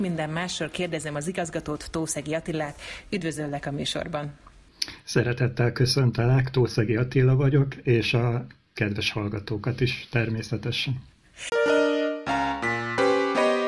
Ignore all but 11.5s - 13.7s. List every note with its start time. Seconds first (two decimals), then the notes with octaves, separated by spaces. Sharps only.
11.52 A#4 D5
11.66 D4 A#4 D#5
12.26 C#2 C#4 F5 A#5
12.62 A#2 B6
12.98 C#4 G4 B4 C5 B5
13.35 B3 G4 C5 C#5 D#5 B5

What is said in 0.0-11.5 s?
minden másról kérdezem az igazgatót, Tószegi Attilát. Üdvözöllek a műsorban! Szeretettel köszöntelek, Tószegi Attila vagyok, és a kedves hallgatókat is természetesen.